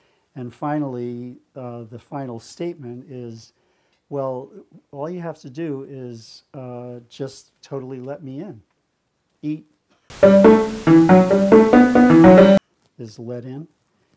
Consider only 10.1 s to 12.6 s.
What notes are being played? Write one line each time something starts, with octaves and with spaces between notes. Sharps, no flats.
G3
A3
E3
F#3
G3
A3
B3
B3
E3
F#3
G3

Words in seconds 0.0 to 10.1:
And finally, uh, the final statement is well, all you have to do is uh, just totally let me in. Eat